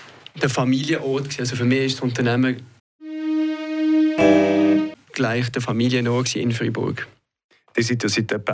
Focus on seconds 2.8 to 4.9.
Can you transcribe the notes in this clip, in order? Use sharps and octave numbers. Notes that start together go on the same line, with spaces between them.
D#4
G2 E3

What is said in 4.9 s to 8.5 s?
gleich der Familienort in Freiburg. Ihr seid ja seit etwa